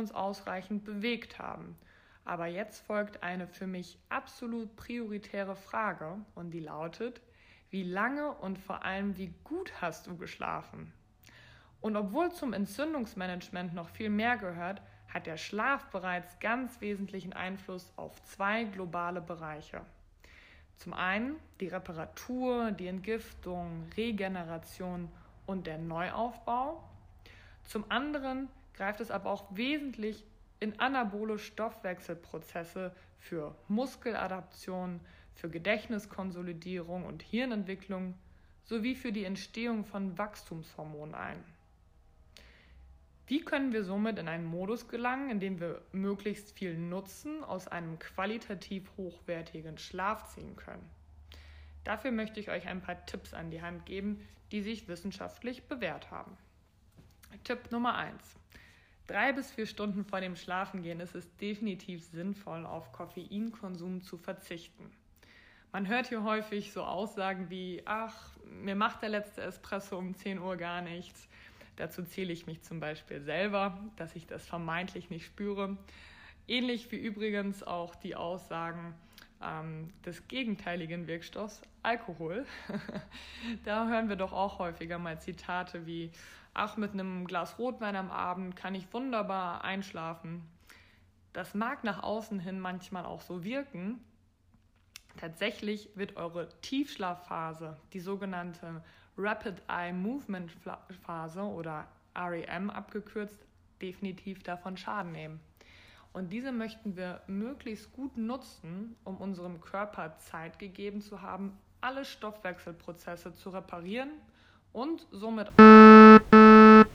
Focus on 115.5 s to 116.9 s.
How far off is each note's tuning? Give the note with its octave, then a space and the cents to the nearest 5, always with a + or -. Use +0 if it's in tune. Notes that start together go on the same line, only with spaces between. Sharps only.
A3 -20
A3 -20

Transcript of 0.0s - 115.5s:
uns ausreichend bewegt haben. Aber jetzt folgt eine für mich absolut prioritäre Frage und die lautet, wie lange und vor allem wie gut hast du geschlafen? Und obwohl zum Entzündungsmanagement noch viel mehr gehört, hat der Schlaf bereits ganz wesentlichen Einfluss auf zwei globale Bereiche. Zum einen die Reparatur, die Entgiftung, Regeneration und der Neuaufbau. Zum anderen greift es aber auch wesentlich in anabole Stoffwechselprozesse für Muskeladaption, für Gedächtniskonsolidierung und Hirnentwicklung sowie für die Entstehung von Wachstumshormonen ein. Wie können wir somit in einen Modus gelangen, in dem wir möglichst viel Nutzen aus einem qualitativ hochwertigen Schlaf ziehen können? Dafür möchte ich euch ein paar Tipps an die Hand geben, die sich wissenschaftlich bewährt haben. Tipp Nummer 1. Drei bis vier Stunden vor dem Schlafengehen ist es definitiv sinnvoll, auf Koffeinkonsum zu verzichten. Man hört hier häufig so Aussagen wie, ach, mir macht der letzte Espresso um 10 Uhr gar nichts. Dazu zähle ich mich zum Beispiel selber, dass ich das vermeintlich nicht spüre. Ähnlich wie übrigens auch die Aussagen ähm, des gegenteiligen Wirkstoffs, Alkohol. da hören wir doch auch häufiger mal Zitate wie, ach, mit einem Glas Rotwein am Abend kann ich wunderbar einschlafen. Das mag nach außen hin manchmal auch so wirken. Tatsächlich wird eure Tiefschlafphase, die sogenannte Rapid Eye Movement Phase oder REM abgekürzt, definitiv davon Schaden nehmen. Und diese möchten wir möglichst gut nutzen, um unserem Körper Zeit gegeben zu haben, alle Stoffwechselprozesse zu reparieren und somit